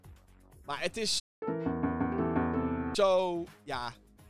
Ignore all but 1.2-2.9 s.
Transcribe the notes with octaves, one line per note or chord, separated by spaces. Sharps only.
A4
E3 A#4
E2
E2
E2
G4
E3 A4
E2
C3 A4